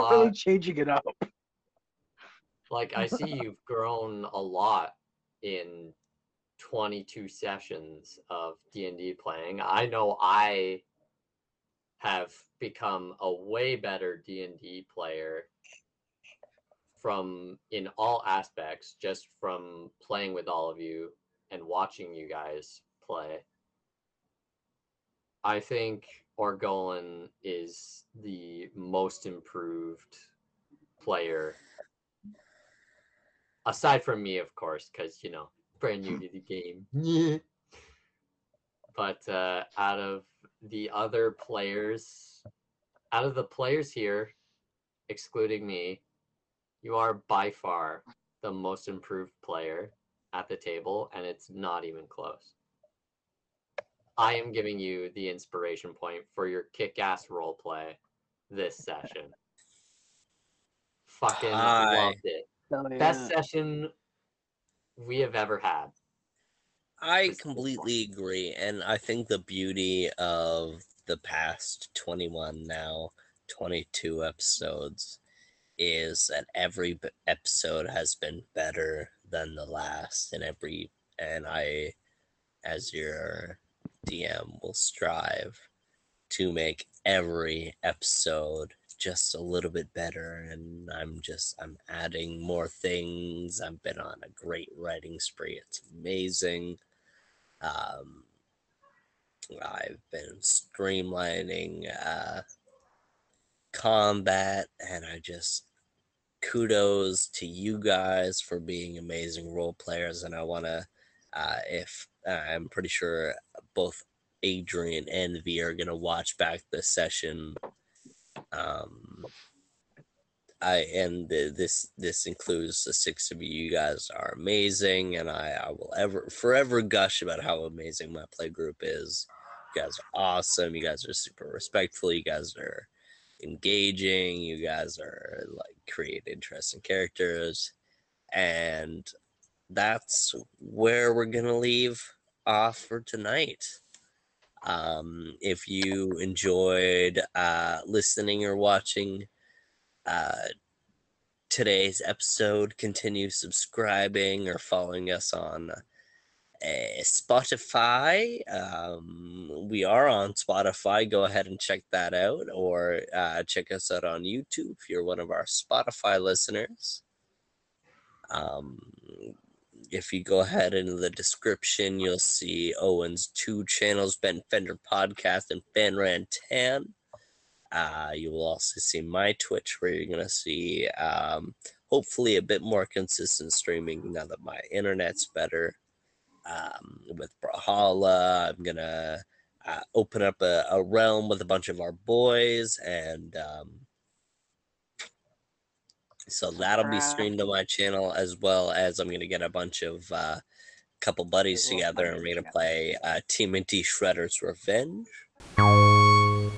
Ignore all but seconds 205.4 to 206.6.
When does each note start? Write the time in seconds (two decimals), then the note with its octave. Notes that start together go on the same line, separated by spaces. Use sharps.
205.58 G#2 C#6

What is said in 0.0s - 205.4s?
lot really changing it up. Like I see you've grown a lot in 22 sessions of D&D playing. I know I have become a way better D&D player from in all aspects just from playing with all of you and watching you guys play. I think Orgolan is the most improved player aside from me, of course, because you know, brand new to the game. but uh, out of the other players, out of the players here, excluding me, you are by far the most improved player at the table, and it's not even close. I am giving you the inspiration point for your kick-ass role play this session. Fucking Hi. loved it best session we have ever had. I completely agree, and I think the beauty of the past 21 now 22 episodes is that every episode has been better than the last and every and I as your DM will strive to make every episode just a little bit better and I'm just I'm adding more things. I've been on a great writing spree. It's amazing. Um I've been streamlining uh combat and I just kudos to you guys for being amazing role players and I want to uh if uh, I'm pretty sure both Adrian and V are to watch back the session um I and th- this this includes the six of you. You guys are amazing, and I, I will ever forever gush about how amazing my play group is. You guys are awesome. You guys are super respectful. You guys are engaging. You guys are like create interesting characters, and that's where we're gonna leave off for tonight. Um, if you enjoyed uh, listening or watching uh, today's episode, continue subscribing or following us on uh, Spotify. Um, we are on Spotify. Go ahead and check that out, or uh, check us out on YouTube if you're one of our Spotify listeners. Um, if you go ahead into the description, you'll see Owen's two channels, Ben Fender Podcast and Fan Rantan. Uh, you will also see my Twitch, where you're going to see um, hopefully a bit more consistent streaming now that my internet's better. Um, with Brawlhalla, I'm going to uh, open up a, a realm with a bunch of our boys, and um, so that'll be streamed on my channel as well as I'm going to get a bunch of uh, couple buddies together and we're going to play uh, TMNT Shredder's Revenge.